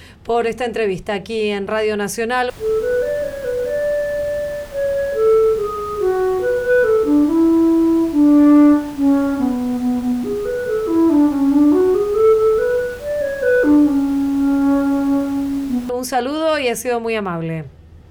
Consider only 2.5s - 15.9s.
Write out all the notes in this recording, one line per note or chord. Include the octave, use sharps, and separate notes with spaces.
A4
B4
D5
C#5
B4
D5
C#5
A4
G#4
F#4
B4
B4
A4
D4
E4
D4
C#4
B3
B3
B3
G#4
B4
A4
E4
D4
C#4
D4
F#4
G#4
A4
A4
B4
D5
C#5
B4
D4
C#4
B3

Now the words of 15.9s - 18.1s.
Un saludo y ha sido muy amable.